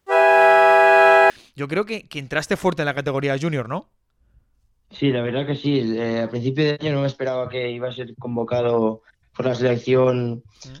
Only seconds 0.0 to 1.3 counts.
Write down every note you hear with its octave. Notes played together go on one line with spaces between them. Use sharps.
G4 B4 E5 G#5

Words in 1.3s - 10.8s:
Yo creo que, entraste fuerte en la categoría junior, ¿no? Sí, la verdad que sí. Eh, a principio de año no me esperaba que iba a ser convocado por la selección mm.